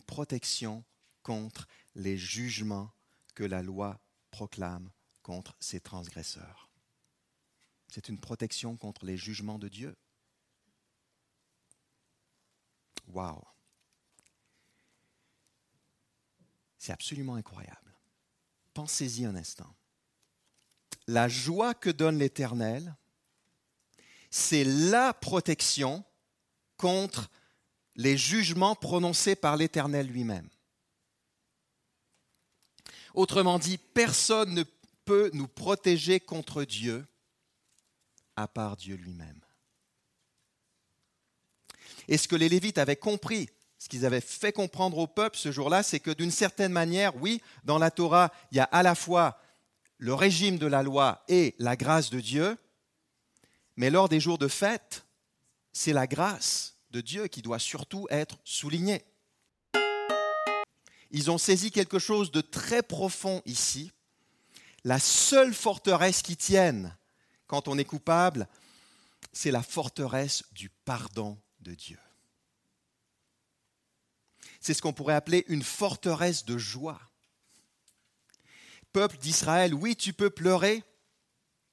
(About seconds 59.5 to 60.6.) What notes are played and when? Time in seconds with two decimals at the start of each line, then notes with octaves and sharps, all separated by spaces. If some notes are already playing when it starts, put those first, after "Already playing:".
59.74 G#4 F5
60.09 D#5
60.47 G#4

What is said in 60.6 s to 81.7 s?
Ils ont saisi quelque chose de très profond ici. La seule forteresse qui tienne quand on est coupable, c'est la forteresse du pardon de Dieu. C'est ce qu'on pourrait appeler une forteresse de joie. Peuple d'Israël, oui, tu peux pleurer,